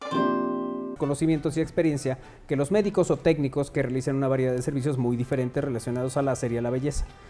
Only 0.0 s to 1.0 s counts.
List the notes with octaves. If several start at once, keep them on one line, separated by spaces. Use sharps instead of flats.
D5
C3 F3 A#3 D4 G4 C5